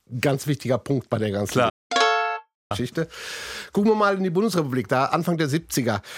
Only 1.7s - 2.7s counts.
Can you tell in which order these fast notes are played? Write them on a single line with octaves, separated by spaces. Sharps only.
F5 C#5 A4